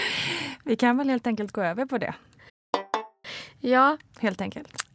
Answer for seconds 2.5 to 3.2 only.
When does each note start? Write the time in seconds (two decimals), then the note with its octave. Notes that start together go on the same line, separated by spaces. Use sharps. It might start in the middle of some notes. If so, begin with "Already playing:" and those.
2.74 G3
2.94 A3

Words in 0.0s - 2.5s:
Vi kan väl helt enkelt gå över på det.